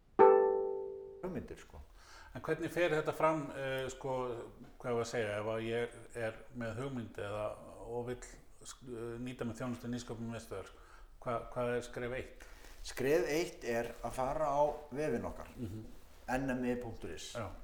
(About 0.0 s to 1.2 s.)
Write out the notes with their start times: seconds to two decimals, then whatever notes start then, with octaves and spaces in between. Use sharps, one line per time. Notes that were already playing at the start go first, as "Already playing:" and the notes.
0.19 G4 A4 B4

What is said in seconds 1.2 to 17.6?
hugmyndir sko. En hvernig fer þetta fram, uh, sko, hvað ég var að segja, ef að ég er með hugmynd eða og vill uh, nýta með þjónustu nýsköpum meðstöðar, hva, hvað er skref eitt? Skref eitt er að fara á vefin okkar, nmi.is Já,